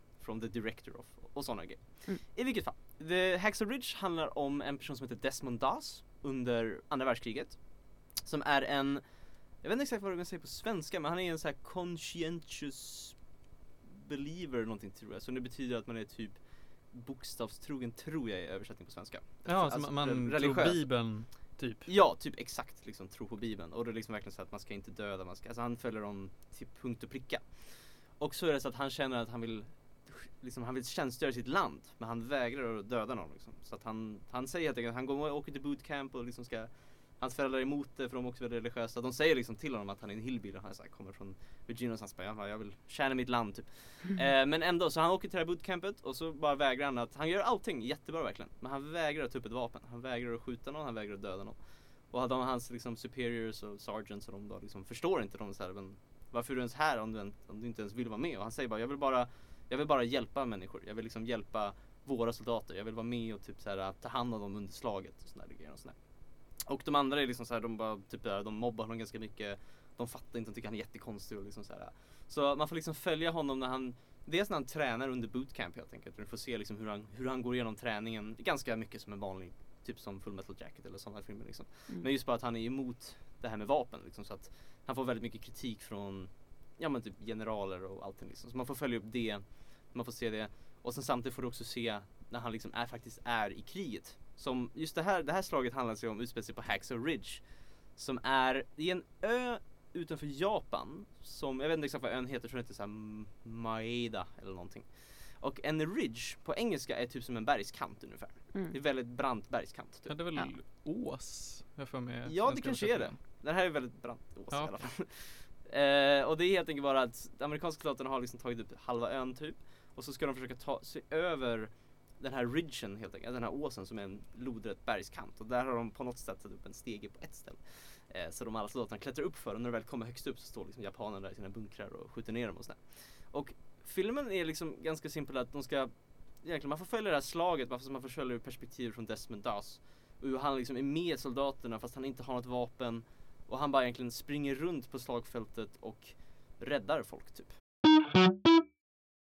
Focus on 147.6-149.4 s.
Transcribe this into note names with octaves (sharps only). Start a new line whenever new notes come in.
D#4
F#3
E4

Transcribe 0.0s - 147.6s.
From the director of och sådana grejer. Mm. I vilket fall. The Hacksaw Ridge handlar om en person som heter Desmond Doss under andra världskriget. Som är en, jag vet inte exakt vad du kan säga på svenska men han är en så här conscientious believer någonting tror jag. Så det betyder att man är typ bokstavstrogen tror jag är översättning på svenska. Ja, Alltså, så man, man re- tror religiös. bibeln typ? Ja, typ exakt liksom tro på bibeln och det är liksom verkligen så att man ska inte döda, man ska, alltså han följer dem till punkt och pricka. Och så är det så att han känner att han vill liksom, han vill tjänstgöra i sitt land men han vägrar att döda någon liksom. Så att han, han säger helt enkelt att han går och åker till bootcamp och liksom ska Hans föräldrar är emot det för de är också väldigt religiösa. De säger liksom till honom att han är en hillbilly han här, kommer från Virginia och så han bara, "Jag vill tjäna mitt land typ. Eh, men ändå, så han åker till det här bootcampet och så bara vägrar han att, han gör allting jättebra verkligen. Men han vägrar att ta upp ett vapen. Han vägrar att skjuta någon, han vägrar att döda någon. Och de, hans liksom superiors och sergeants och de då liksom förstår inte de så här, men varför är du ens här om du, en, om du inte ens vill vara med? Och han säger bara, jag vill bara, jag vill bara hjälpa människor. Jag vill liksom hjälpa våra soldater. Jag vill vara med och typ så här, ta hand om dem under slaget och sådana grejer och sådär. Och de andra är liksom så här, de bara typ där, de mobbar honom ganska mycket. De fattar inte, de tycker han är jättekonstig och liksom så här. Så man får liksom följa honom när han Dels när han tränar under bootcamp helt enkelt. Du får se liksom hur han, hur han går igenom träningen. Ganska mycket som en vanlig, typ som Full Metal Jacket eller sådana filmer liksom. Mm. Men just bara att han är emot det här med vapen liksom. Så att han får väldigt mycket kritik från Ja men typ generaler och allting liksom. Så man får följa upp det. Man får se det. Och sen samtidigt får du också se när han liksom är, faktiskt är i kriget. Som just det här, det här slaget handlar sig om utspelar sig på Hacksaw Ridge. Som är, det är en ö utanför Japan. Som, jag vet inte exakt vad ön heter, jag tror den heter såhär Maeda eller någonting. Och en ridge på engelska är typ som en bergskant ungefär. Det är Mm. väldigt brant bergskant. Ja, Typ. det är väl Ja. ås? Jag får med Ja det kanske är det. Den här är väldigt brant ås Ja. i alla fall. eh, och det är helt enkelt bara att amerikanska soldaterna har liksom tagit upp halva ön typ. Och så ska de försöka ta sig över den här ridgen helt enkelt, den här åsen som är en lodrätt bergskant. Och där har de på något sätt satt upp en stege på ett ställe. Eh, så de alla soldaterna klättrar upp för och när de väl kommer högst upp så står liksom japanerna där i sina bunkrar och skjuter ner dem och sådär. Och filmen är liksom ganska simpel att de ska Egentligen man får följa det här slaget, man får, man får följa ur perspektiv från Desmond Das. Och hur han liksom är med soldaterna fast han inte har något vapen. Och han bara egentligen springer runt på slagfältet och räddar folk typ.